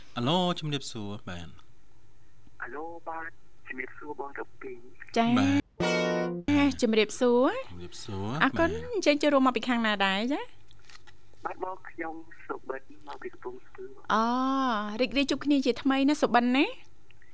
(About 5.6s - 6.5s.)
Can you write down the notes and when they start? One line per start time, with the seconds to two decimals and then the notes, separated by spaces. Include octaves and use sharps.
5.80 F3 B3 D4 F4 F#4 A4 A#4 D#5